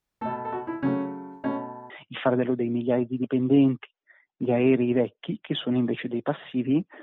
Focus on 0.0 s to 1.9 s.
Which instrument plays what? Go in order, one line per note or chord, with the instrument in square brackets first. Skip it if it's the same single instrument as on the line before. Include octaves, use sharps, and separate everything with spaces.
[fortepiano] B2 A3 A4
A4
F#4
E4
C#3 F#3 A3 C#4
B2 A3 C#4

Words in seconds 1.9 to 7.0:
il fardello dei migliaia di dipendenti, gli aerei vecchi, che sono invece dei passivi